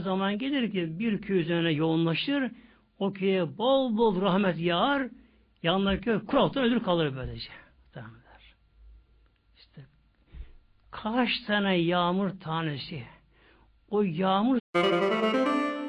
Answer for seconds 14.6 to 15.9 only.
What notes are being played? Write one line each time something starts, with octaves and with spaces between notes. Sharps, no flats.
F3
G3
F3
G3
A3
A3
C4
D4